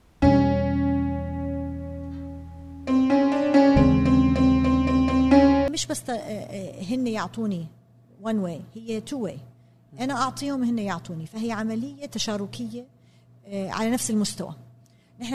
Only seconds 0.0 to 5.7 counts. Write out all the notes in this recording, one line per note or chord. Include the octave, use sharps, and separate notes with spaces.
E2 B2 G3 C#4
C4
C#4
D4
C#4
D#2 C#3 E3 G#3 C4
C4
C4
C4
C4
C4
C#4